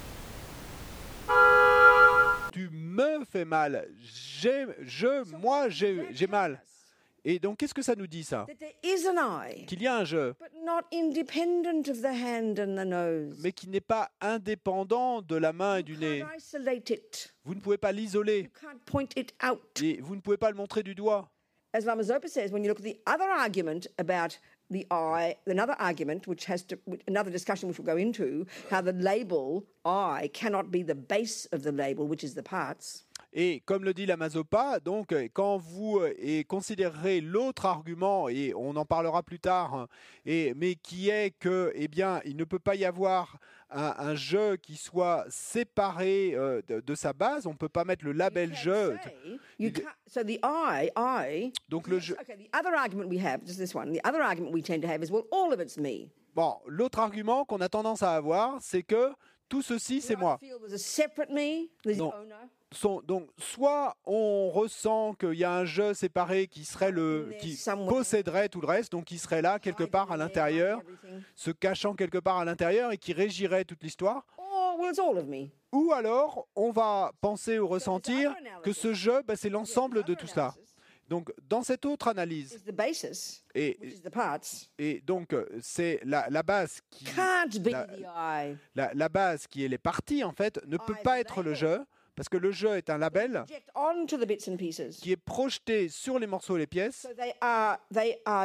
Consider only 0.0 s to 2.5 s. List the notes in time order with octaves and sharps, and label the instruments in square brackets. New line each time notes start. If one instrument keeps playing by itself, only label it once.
[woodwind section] G#4 B4 D6 F6